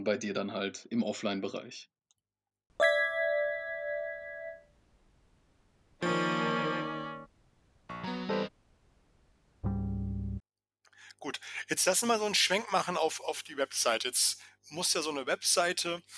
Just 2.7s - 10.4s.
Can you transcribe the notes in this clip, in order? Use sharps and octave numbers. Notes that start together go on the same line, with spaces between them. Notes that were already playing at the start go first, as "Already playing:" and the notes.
D5 E5 G#6 B6
D#3 F3 A#3 C#4 D#4 D5
A#1 C#6
F#3 B3 A#5
E3 G3 B3 C4 A4 B4 C5 D#5
C#2 G#2 G3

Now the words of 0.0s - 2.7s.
bei dir dann halt im Offline-Bereich.